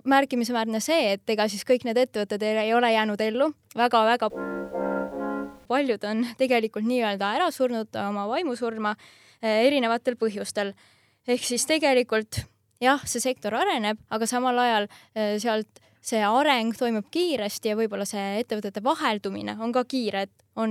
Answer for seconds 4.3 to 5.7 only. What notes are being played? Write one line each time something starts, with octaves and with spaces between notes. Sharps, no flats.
C2 C3 G3 C#4 F4
C2 C3 G3 C#4 F4
C#3 F3 G#3 C#4 F4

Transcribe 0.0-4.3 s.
märkimisväärne see, et ega siis kõik need ettevõtted ei ole jäänud ellu väga,, väga-väga